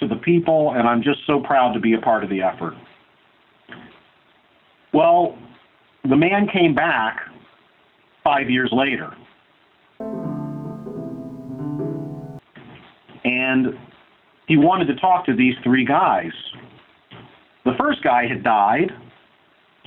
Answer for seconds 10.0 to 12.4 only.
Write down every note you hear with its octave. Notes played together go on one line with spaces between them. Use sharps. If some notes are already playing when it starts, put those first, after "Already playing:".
Already playing: A3 C4
F3 A3
D3 F3
F3 A3
G#3 B3
C3 E3
C3
D3
E3 G#3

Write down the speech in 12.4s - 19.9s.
And he wanted to talk to these three guys. The first guy had died.